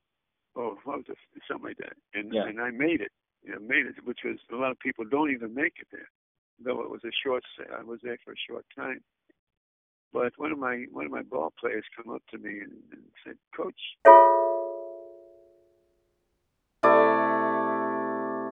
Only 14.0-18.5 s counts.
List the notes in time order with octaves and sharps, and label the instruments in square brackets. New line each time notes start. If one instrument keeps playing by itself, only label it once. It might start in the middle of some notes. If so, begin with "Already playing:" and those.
[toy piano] F4 G#4 A4 C#5 E5
[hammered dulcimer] C3 A3 E4 D5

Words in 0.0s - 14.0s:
Oh, what was it? Something like that. And, yeah. and I made it. You know, made it, which was a lot of people don't even make it there, though it was a short. I was there for a short time. But one of my one of my ball players come up to me and, and said, "Coach,